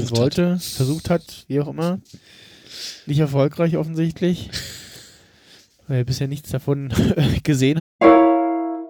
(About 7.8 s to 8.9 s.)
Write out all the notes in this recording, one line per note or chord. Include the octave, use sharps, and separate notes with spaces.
E4 A#4 C#5 F5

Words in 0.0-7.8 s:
Versucht wollte, versucht hat, wie auch immer. Nicht erfolgreich offensichtlich, weil wir bisher nichts davon gesehen